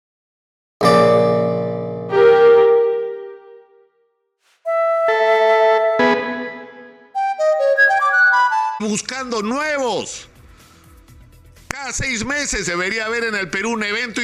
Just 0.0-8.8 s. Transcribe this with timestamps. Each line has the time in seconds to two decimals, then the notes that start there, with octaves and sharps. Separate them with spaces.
0.81 A#1 C#3 D5
2.10 G4 A#4
4.66 E5
5.08 A4
5.99 B3 G#4 B4
7.15 G5
7.39 D#5
7.59 C#5
7.77 G#6
7.89 G5
8.01 D6
8.12 F#6
8.32 B5
8.51 A5